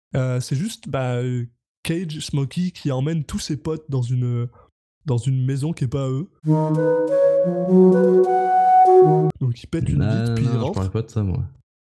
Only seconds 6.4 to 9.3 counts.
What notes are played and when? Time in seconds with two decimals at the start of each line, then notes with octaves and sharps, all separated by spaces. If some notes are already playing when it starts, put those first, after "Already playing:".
6.45 D#3
6.76 B4
7.09 C#5
7.44 F3
7.67 F#3
7.93 B4
8.05 F#4
8.25 F#5
8.86 F#4
9.04 D#3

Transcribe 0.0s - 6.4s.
Euh, c'est juste bah, Cage, Smokey, qui emmène tous ses potes dans une, dans une maison qui est pas à eux.